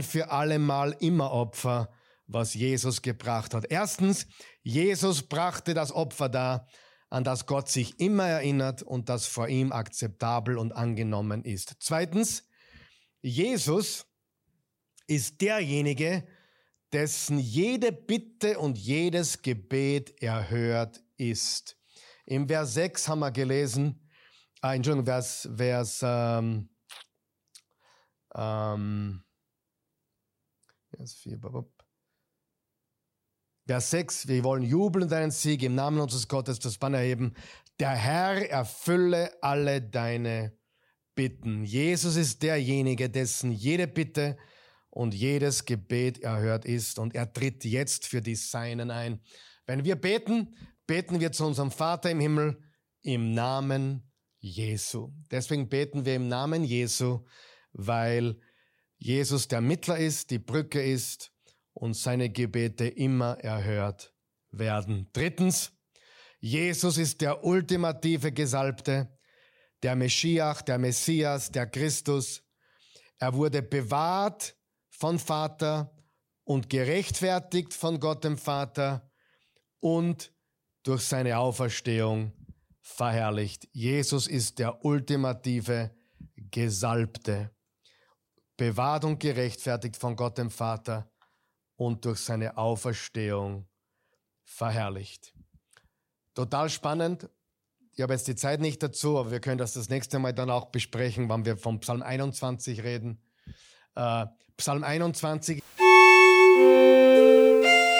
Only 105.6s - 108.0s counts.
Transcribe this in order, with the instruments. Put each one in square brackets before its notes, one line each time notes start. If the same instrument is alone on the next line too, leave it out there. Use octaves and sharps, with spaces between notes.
[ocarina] F#4 [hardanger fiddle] A5 C#6
[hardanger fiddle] C4
[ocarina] A4
[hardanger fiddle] F5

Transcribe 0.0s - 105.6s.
für allemal immer Opfer, was Jesus gebracht hat. Erstens, Jesus brachte das Opfer dar, an das Gott sich immer erinnert und das vor ihm akzeptabel und angenommen ist. Zweitens, Jesus ist derjenige, dessen jede Bitte und jedes Gebet erhört ist. Im Vers 6 haben wir gelesen, ah, Entschuldigung, Vers, Vers, ähm, ähm, Vers 4, Vers 6, wir wollen jubeln deinen Sieg im Namen unseres Gottes das Banner heben. Der Herr erfülle alle deine Bitten. Jesus ist derjenige, dessen jede Bitte und jedes Gebet erhört ist und er tritt jetzt für die Seinen ein. Wenn wir beten, beten wir zu unserem Vater im Himmel im Namen Jesu. Deswegen beten wir im Namen Jesu, weil Jesus der Mittler ist, die Brücke ist und seine Gebete immer erhört werden. Drittens, Jesus ist der ultimative Gesalbte, der Meschiach, der Messias, der Christus. Er wurde bewahrt von Vater und gerechtfertigt von Gott dem Vater und durch seine Auferstehung verherrlicht. Jesus ist der ultimative Gesalbte, bewahrt und gerechtfertigt von Gott dem Vater und durch seine Auferstehung verherrlicht. Total spannend. Ich habe jetzt die Zeit nicht dazu, aber wir können das das nächste Mal dann auch besprechen, wann wir vom Psalm 21 reden. Äh, Psalm 21